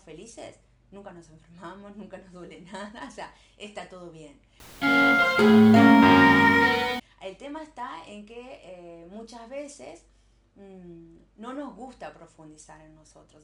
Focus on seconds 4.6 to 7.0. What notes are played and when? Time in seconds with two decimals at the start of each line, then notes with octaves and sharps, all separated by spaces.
4.83 A#3 C#4 F5
5.20 C5 C6
5.39 A2 A3 G#4
5.74 A#3 C#4 A#4 F5
6.02 F#2 G#3 C4
6.62 B3